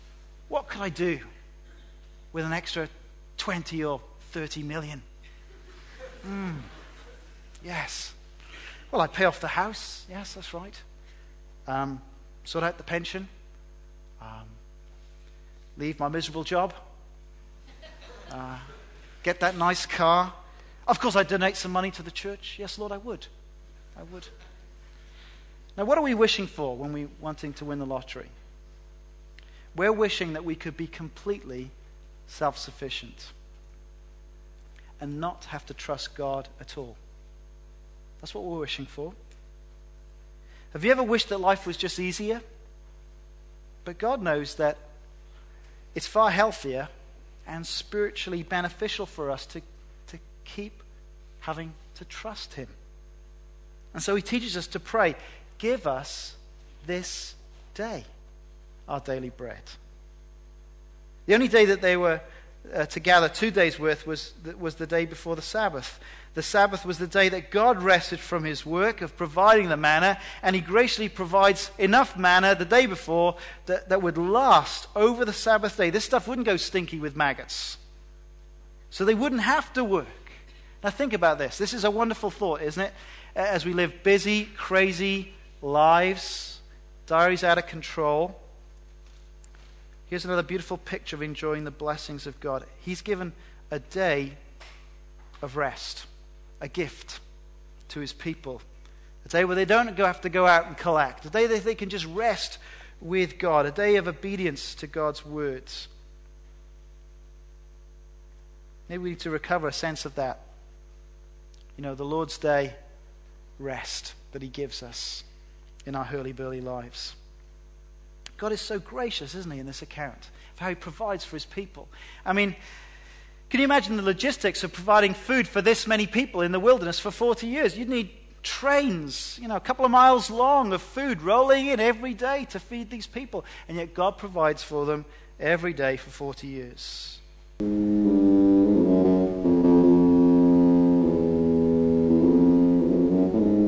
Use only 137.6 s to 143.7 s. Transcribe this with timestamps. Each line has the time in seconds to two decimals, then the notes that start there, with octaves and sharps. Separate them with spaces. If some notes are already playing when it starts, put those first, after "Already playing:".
Already playing: G#2
138.05 G2
138.64 G#2
138.75 F2
138.85 F#2
139.05 F#2
139.44 F2
139.64 F2
139.84 F2
141.02 E2
142.09 E2
142.21 F2
142.80 E2
142.90 F#2
142.95 F2
143.10 F#2
143.33 A2
143.39 G#2